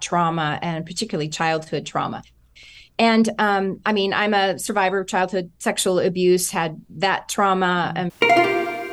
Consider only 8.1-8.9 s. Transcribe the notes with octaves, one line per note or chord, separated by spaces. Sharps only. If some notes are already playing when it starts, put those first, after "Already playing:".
A#4
F5
F4
G4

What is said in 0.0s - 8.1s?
trauma and particularly childhood trauma. And um, I mean, I'm a survivor of childhood sexual abuse, had that trauma um,